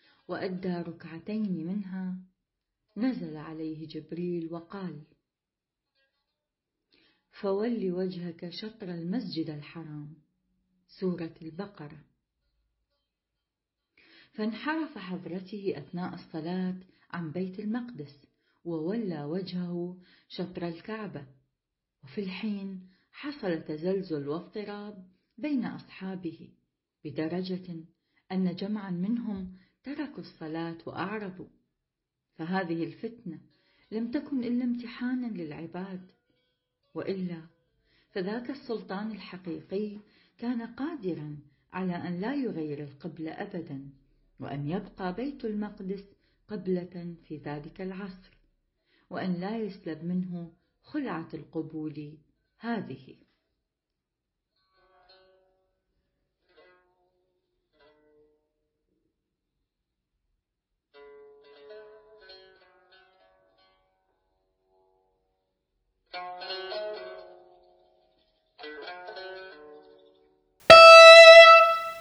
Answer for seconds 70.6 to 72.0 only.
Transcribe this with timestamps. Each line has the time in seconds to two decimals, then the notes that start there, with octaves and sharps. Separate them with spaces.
70.70 E5